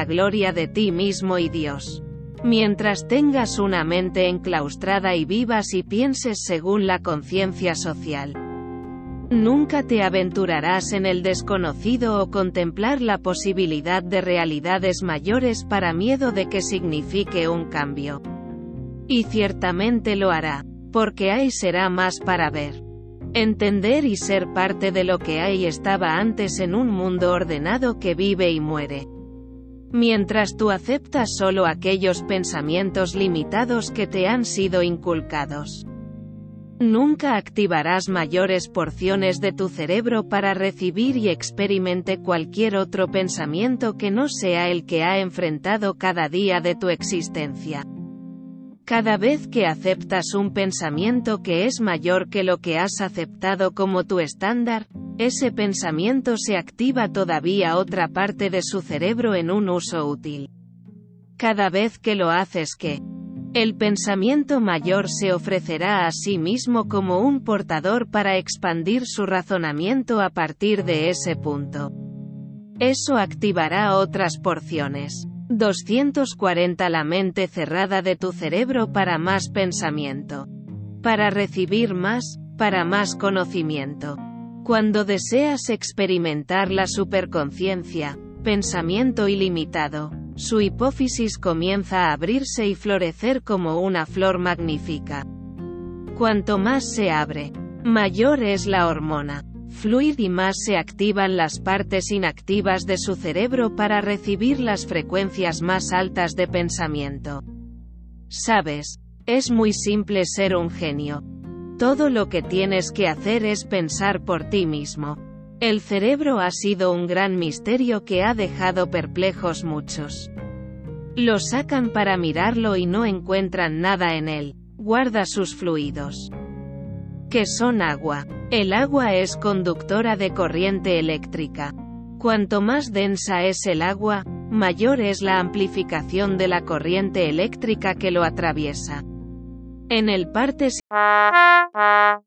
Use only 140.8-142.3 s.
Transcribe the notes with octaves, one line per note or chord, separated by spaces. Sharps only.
G#3
F4
G#3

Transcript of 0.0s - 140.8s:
gloria de ti mismo y Dios. Mientras tengas una mente enclaustrada y vivas y pienses según la conciencia social. Nunca te aventurarás en el desconocido o contemplar la posibilidad de realidades mayores para miedo de que signifique un cambio. Y ciertamente lo hará, porque ahí será más para ver. Entender y ser parte de lo que hay estaba antes en un mundo ordenado que vive y muere. Mientras tú aceptas solo aquellos pensamientos limitados que te han sido inculcados. Nunca activarás mayores porciones de tu cerebro para recibir y experimente cualquier otro pensamiento que no sea el que ha enfrentado cada día de tu existencia. Cada vez que aceptas un pensamiento que es mayor que lo que has aceptado como tu estándar, ese pensamiento se activa todavía otra parte de su cerebro en un uso útil. Cada vez que lo haces que, el pensamiento mayor se ofrecerá a sí mismo como un portador para expandir su razonamiento a partir de ese punto. Eso activará otras porciones. 240 La mente cerrada de tu cerebro para más pensamiento. Para recibir más, para más conocimiento. Cuando deseas experimentar la superconciencia, pensamiento ilimitado, su hipófisis comienza a abrirse y florecer como una flor magnífica. Cuanto más se abre, mayor es la hormona fluid y más se activan las partes inactivas de su cerebro para recibir las frecuencias más altas de pensamiento. Sabes, es muy simple ser un genio. Todo lo que tienes que hacer es pensar por ti mismo. El cerebro ha sido un gran misterio que ha dejado perplejos muchos. Lo sacan para mirarlo y no encuentran nada en él. Guarda sus fluidos. Que son agua. El agua es conductora de corriente eléctrica. Cuanto más densa es el agua, mayor es la amplificación de la corriente eléctrica que lo atraviesa. En el partes